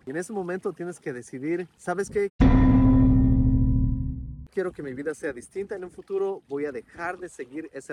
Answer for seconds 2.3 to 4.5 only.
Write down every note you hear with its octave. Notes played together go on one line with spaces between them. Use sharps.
D1 B1 C4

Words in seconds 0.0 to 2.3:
Y en ese momento tienes que decidir, ¿sabes qué?